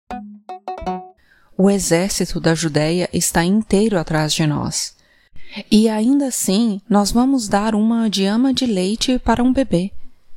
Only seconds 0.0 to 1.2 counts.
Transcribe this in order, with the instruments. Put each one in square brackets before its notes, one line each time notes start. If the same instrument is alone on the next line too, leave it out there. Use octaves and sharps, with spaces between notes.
[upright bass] G#3 [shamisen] B3
[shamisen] F#4
F#4
E4
[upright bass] E3
[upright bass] F#3 [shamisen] F#4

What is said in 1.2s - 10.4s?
O exército da Judéia está inteiro atrás de nós. E ainda assim, nós vamos dar uma diama de leite para um bebê.